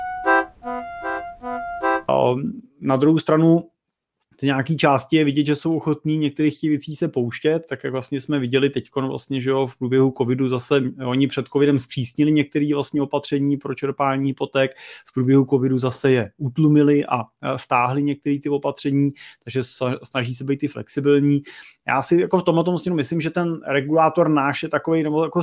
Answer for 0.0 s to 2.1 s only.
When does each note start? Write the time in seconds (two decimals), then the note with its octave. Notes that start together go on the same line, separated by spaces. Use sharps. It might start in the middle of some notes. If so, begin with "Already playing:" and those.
Already playing: F#5
0.26 E4 G4 C5
0.64 B3 F5
1.03 E4 G4 C5
1.42 B3 F5
1.82 E4 G4 C5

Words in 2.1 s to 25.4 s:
Na druhou stranu z nějaký části je vidět, že jsou ochotní některých těch věcí se pouštět, tak jak vlastně jsme viděli teď vlastně, že jo, v průběhu covidu zase oni před covidem zpřísnili některé vlastně opatření pro čerpání hypoték, v průběhu covidu zase je utlumili a stáhli některé ty opatření, takže snaží se být i flexibilní. Já si jako v tomhle tomu myslím, že ten regulátor náš je takový, nebo jako